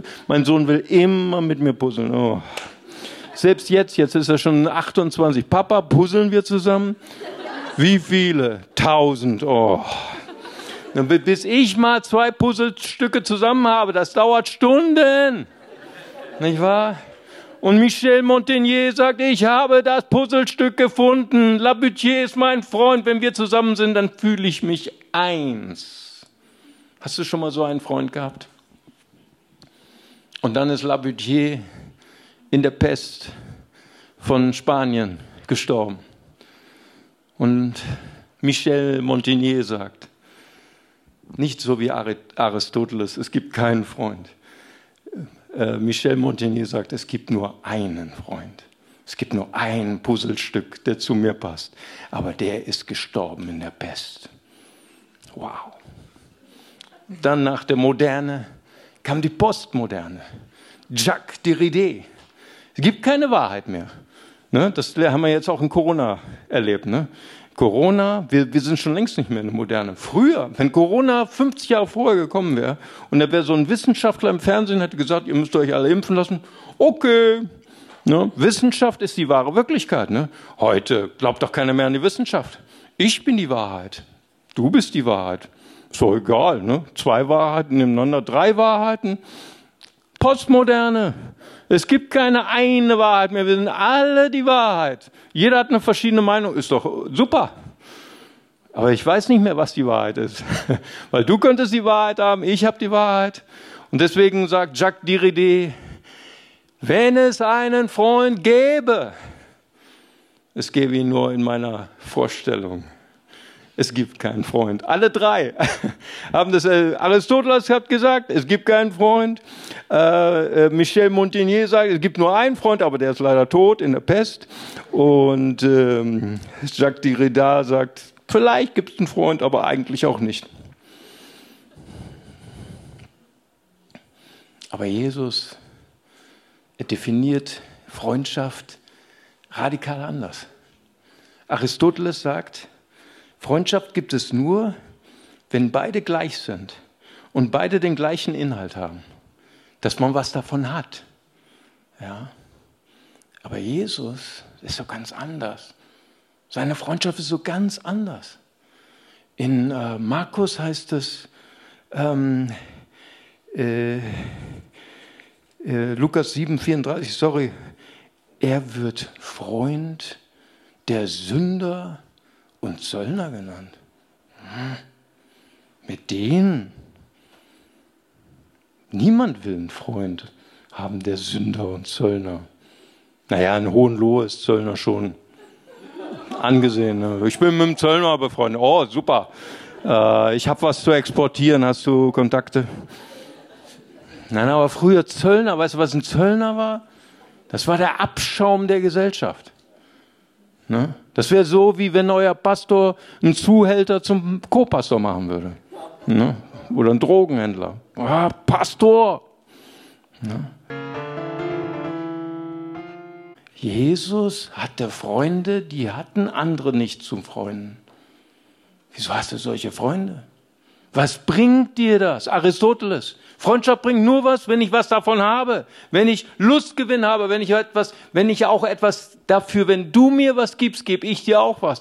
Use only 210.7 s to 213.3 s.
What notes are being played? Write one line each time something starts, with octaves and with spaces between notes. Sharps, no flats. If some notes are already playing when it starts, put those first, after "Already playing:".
Already playing: C#3 A#3 C#4
D3 D4
E3 E4
F3 F4
E3 E4
F3 F4
D3 D4
E3 E4
F3 F4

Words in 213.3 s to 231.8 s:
Jesus hatte Freunde, die hatten andere nicht zum Freunden. Wieso hast du solche Freunde? Was bringt dir das? Aristoteles. Freundschaft bringt nur was, wenn ich was davon habe. Wenn ich Lustgewinn habe, wenn ich etwas, wenn ich auch etwas dafür, wenn du mir was gibst, gebe ich dir auch was.